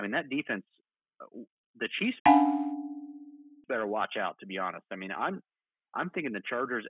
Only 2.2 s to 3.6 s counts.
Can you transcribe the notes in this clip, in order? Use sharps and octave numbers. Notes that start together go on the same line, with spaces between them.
C#4 D4 F5 F#5 G#5 A5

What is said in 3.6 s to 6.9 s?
better watch out. To be honest, I mean, I'm I'm thinking the Chargers